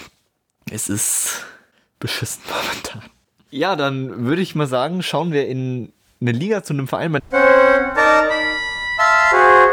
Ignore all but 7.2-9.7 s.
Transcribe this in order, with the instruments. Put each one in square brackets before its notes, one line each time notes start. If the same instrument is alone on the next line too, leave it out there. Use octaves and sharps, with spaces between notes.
[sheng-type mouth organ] C4 C#4 C5 F#5
D#4 A#4 D5 A5 A#5
B5
E5 F5 A5 C6 E6
F#4 G#4 C5